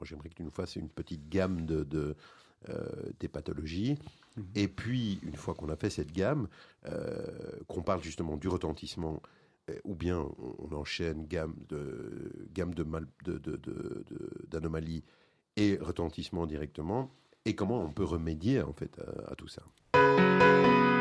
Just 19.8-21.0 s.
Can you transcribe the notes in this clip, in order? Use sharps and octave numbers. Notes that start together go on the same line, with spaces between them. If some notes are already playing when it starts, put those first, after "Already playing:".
C#3 B4
F#3
C#3 B4
B3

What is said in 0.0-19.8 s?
J'aimerais que tu nous fasses une petite gamme de, de euh, des pathologies. Mhm. Et puis, une fois qu'on a fait cette gamme, euh, qu'on parle justement du retentissement, euh, ou bien on, enchaîne gamme de gamme de mal, de, d'anomalies et retentissement directement, et comment on peut remédier en fait à, tout ça.